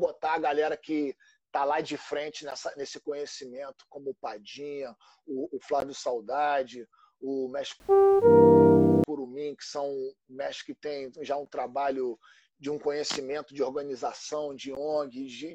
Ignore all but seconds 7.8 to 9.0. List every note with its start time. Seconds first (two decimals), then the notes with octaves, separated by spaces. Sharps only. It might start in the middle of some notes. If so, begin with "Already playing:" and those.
7.90 G4
8.22 G2 E3 A#3 A#4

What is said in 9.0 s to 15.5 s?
Curumim, que são mestres que têm já um trabalho de um conhecimento de organização, de ONG, de,